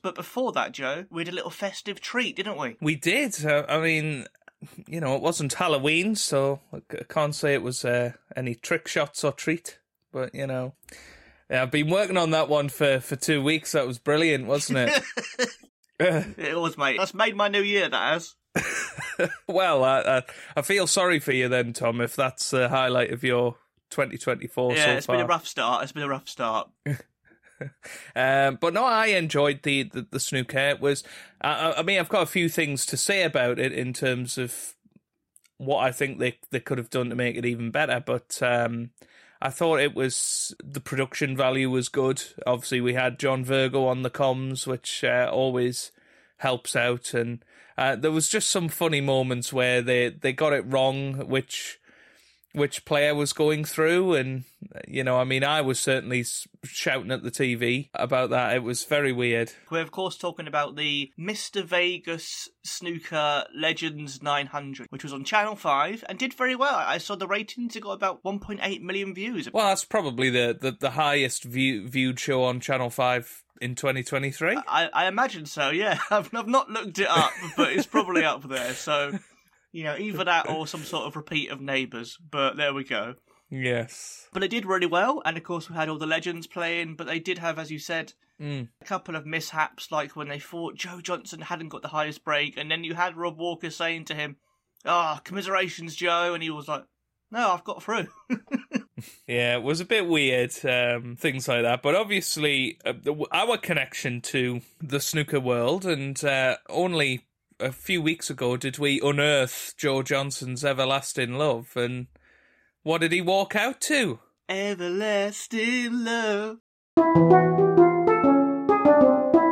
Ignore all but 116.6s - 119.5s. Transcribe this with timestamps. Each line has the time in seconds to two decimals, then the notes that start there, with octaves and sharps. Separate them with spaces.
116.97 E4
117.15 E3
117.30 F#4
117.58 G4
117.77 F4
118.07 A4
118.24 C#4
118.69 G#4
118.85 D4
119.01 C4
119.34 E4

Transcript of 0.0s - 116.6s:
But before that, Joe, we had a little festive treat, didn't we? we did. Uh, I mean, you know, it wasn't Halloween, so I can't say it was uh, any trick shots or treat. But you know, yeah, I've been working on that one for for two weeks. That was brilliant, wasn't it? It was, mate. That's made my new year, that has. well, I, I I feel sorry for you then, Tom, if that's the highlight of your 2024 Yeah, so it's far. been a rough start. It's been a rough start. Um, but no, I enjoyed the, the, the snooker. It was, I, I- mean, I've got a few things to say about it in terms of what I think they, they could have done to make it even better. But, um, I thought it was, the production value was good. Obviously, we had John Virgo on the comms, which, uh, always helps out. And, uh, there was just some funny moments where they, they got it wrong, which, which player was going through and you know i mean i was certainly shouting at the tv about that it was very weird We're of course talking about the Mr. Vegas Snooker Legends 900, which was on Channel 5 and did very well. I saw the ratings, it got about 1.8 million views. well that's probably the the, the highest view, viewed show on channel 5 in 2023 I, I imagine so, yeah. I've, I've not looked it up, but it's probably up there. So, you know, either that or some sort of repeat of Neighbours. But there we go. yes But it did really well, and of course we had all the legends playing. But they did have, as you said, Mm. a couple of mishaps, like when they thought Joe Johnson hadn't got the highest break, and then you had Rob Walker saying to him, "Ah, commiserations, Joe," and he was like, "No, I've got through." yeah it was a bit weird um things like that but obviously uh, the, our connection to the snooker world and uh, only a few weeks ago did we unearth joe johnson's everlasting love and what did he walk out to Everlasting love.